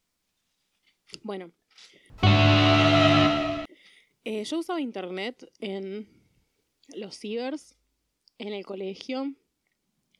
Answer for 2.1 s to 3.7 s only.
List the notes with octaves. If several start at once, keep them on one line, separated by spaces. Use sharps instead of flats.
G#2 D4 F#4 E5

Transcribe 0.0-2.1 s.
Bueno.